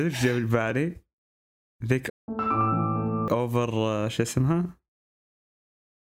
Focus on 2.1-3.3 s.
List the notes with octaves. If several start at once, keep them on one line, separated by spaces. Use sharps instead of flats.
A3
E6
A2 D6
E6
E3
A3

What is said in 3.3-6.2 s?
Over شو اسمها؟